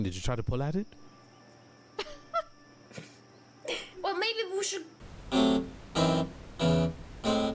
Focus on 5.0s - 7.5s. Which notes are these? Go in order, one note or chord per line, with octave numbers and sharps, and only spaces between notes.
C3 F#3 A3
F#2 E3 C4 D#4
E2 C#3 E3
A2 G#3 C4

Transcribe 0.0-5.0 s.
Did you try to pull at it? Well, maybe we should